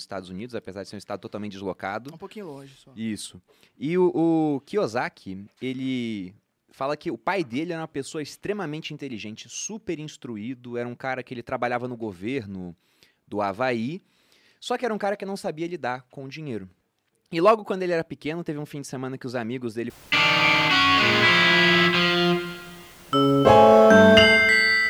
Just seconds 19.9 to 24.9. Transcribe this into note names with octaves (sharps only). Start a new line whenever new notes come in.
D#3 D4
C#4 F#4
A#2 G#3
F3 E4
F3
C#3 E6
A3 C5 C#5 G#5
G2 G6
C7 F7 F#7
B6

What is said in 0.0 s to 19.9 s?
Estados Unidos, apesar de ser um estado totalmente deslocado. Um pouquinho longe só. Isso. E o, o Kiyosaki, ele fala que o pai dele era uma pessoa extremamente inteligente, super instruído, era um cara que ele trabalhava no governo do Havaí, só que era um cara que não sabia lidar com o dinheiro. E logo quando ele era pequeno, teve um fim de semana que os amigos dele